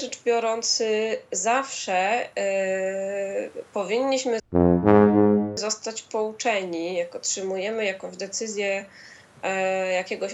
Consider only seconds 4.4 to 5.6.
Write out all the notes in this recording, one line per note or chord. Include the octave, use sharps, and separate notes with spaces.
F2
G#2
G#2